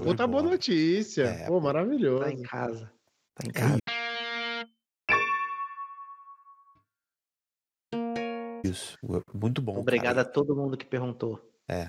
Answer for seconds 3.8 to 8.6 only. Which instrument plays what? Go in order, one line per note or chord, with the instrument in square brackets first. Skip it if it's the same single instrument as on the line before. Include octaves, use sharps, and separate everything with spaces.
[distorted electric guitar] A#3
[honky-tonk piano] C#6 A6 D7 E7
[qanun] A#3
A#4 C#5 G#5